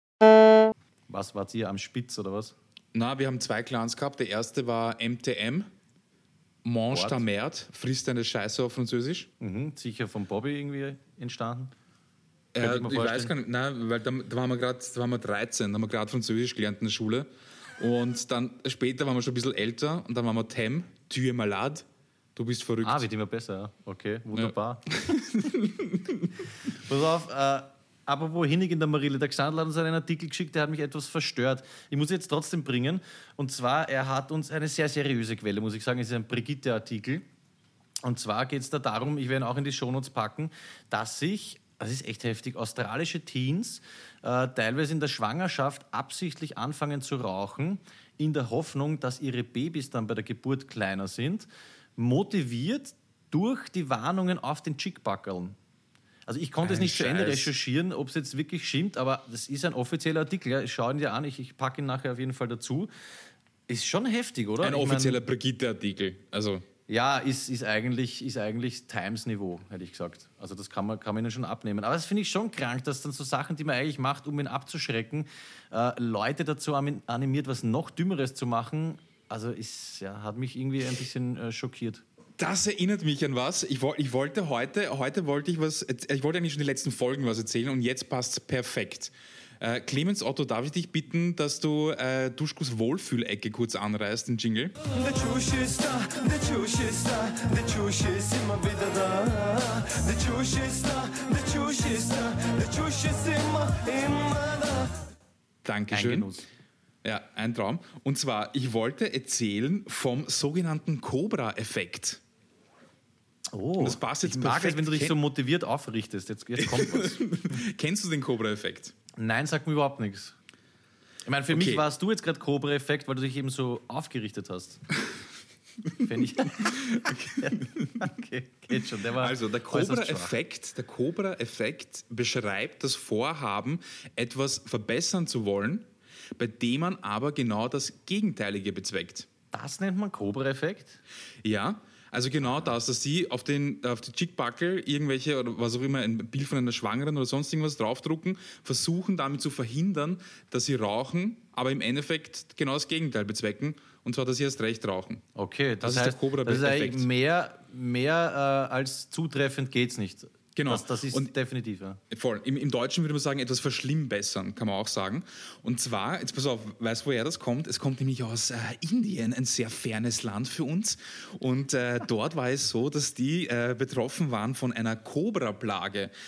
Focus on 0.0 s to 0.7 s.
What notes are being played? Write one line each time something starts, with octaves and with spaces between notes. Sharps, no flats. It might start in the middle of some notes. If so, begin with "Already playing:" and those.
A3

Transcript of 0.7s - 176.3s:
Was wart ihr am Spitz oder was? Na, wir haben zwei Clans gehabt. Der erste war MTM. Mange ta merde, frisst eine Scheiße auf Französisch. Mhm, sicher von Bobby irgendwie entstanden. Äh, ich, ich weiß gar nicht, nein, weil da, da waren wir gerade, da waren wir 13, da haben wir gerade Französisch gelernt in der Schule. Und dann später waren wir schon ein bisschen älter und dann waren wir Tem, tu es malade, du bist verrückt. Ah, wird immer besser, ja. Okay, wunderbar. Ja. Pass auf, äh, aber wohin ich in der Marille? Der Xandl hat uns einen Artikel geschickt, der hat mich etwas verstört. Ich muss jetzt trotzdem bringen. Und zwar, er hat uns eine sehr seriöse Quelle, muss ich sagen. Es ist ein Brigitte-Artikel. Und zwar geht es da darum, ich werde ihn auch in die Shownotes packen, dass sich, das ist echt heftig, australische Teens äh, teilweise in der Schwangerschaft absichtlich anfangen zu rauchen, in der Hoffnung, dass ihre Babys dann bei der Geburt kleiner sind, motiviert durch die Warnungen auf den Chickbackeln. Also ich konnte es nicht Scheiß. zu Ende recherchieren, ob es jetzt wirklich stimmt, aber das ist ein offizieller Artikel. Ja. Ich schaue ihn dir an, ich, ich packe ihn nachher auf jeden Fall dazu. Ist schon heftig, oder? Ein ich offizieller Brigitte-Artikel. Also. Ja, ist, ist eigentlich, ist eigentlich Times-Niveau, hätte ich gesagt. Also das kann man, kann man ihnen schon abnehmen. Aber das finde ich schon krank, dass dann so Sachen, die man eigentlich macht, um ihn abzuschrecken, äh, Leute dazu animiert, was noch Dümmeres zu machen. Also ist, ja, hat mich irgendwie ein bisschen äh, schockiert. Das erinnert mich an was. Ich, ich, wollte heute, heute wollte ich was, ich wollte eigentlich schon die letzten Folgen was erzählen und jetzt passt es perfekt. Äh, Clemens Otto, darf ich dich bitten, dass du äh, Duschkos Wohlfühlecke kurz anreißt, den Jingle? Der Tschusch ist da, der Tschusch ist da, der Tschusch ist immer wieder da. Der Tschusch ist da, der Tschusch ist da, der Tschusch ist immer, immer da. Dankeschön. Ein Ja, ein Traum. Und zwar, ich wollte erzählen vom sogenannten Cobra-Effekt. Oh, das passt jetzt ich mag perfekt. es, wenn du dich so motiviert aufrichtest. Jetzt, jetzt kommt was. Kennst du den Cobra-Effekt? Nein, sagt mir überhaupt nichts. Ich meine, für okay. mich warst du jetzt gerade Cobra-Effekt, weil du dich eben so aufgerichtet hast. Finde ich. okay. okay, geht schon. Der also der Cobra-Effekt, der Cobra-Effekt beschreibt das Vorhaben, etwas verbessern zu wollen, bei dem man aber genau das Gegenteilige bezweckt. Das nennt man Cobra-Effekt? Ja, also genau das, dass sie auf den, auf die Chickbackel irgendwelche oder was auch immer, ein Bild von einer Schwangeren oder sonst irgendwas draufdrucken, versuchen damit zu verhindern, dass sie rauchen, aber im Endeffekt genau das Gegenteil bezwecken, und zwar, dass sie erst recht rauchen. Okay, das, das heißt, ist der Cobra das ist eigentlich mehr, mehr äh, als zutreffend geht es nicht. Genau. Das, das ist Und- definitiv, ja. Voll. Im, Im Deutschen würde man sagen, etwas verschlimmbessern, kann man auch sagen. Und zwar, jetzt pass auf, weißt du, woher das kommt? Es kommt nämlich aus äh, Indien, ein sehr fernes Land für uns. Und äh, dort war es so, dass die äh, betroffen waren von einer Cobra-Plage.